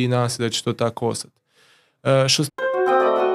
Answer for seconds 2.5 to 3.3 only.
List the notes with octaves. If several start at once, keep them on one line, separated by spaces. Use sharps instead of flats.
C5
F#4
C4 G5 D#6
A3 D5 D#5 B5
F#4 B4 C6 C#6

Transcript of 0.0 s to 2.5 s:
i nadam se da će to tako ostati. E, što se